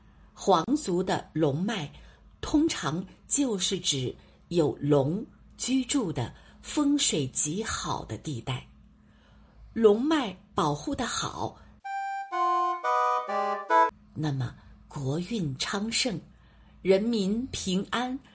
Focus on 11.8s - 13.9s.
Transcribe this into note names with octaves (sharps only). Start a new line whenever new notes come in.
G5
F4 F#5
B4 D#5 F#5 D6
G#3 G4 D5
E4 A4 B4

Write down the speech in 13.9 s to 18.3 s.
那么国运昌盛，人民平安，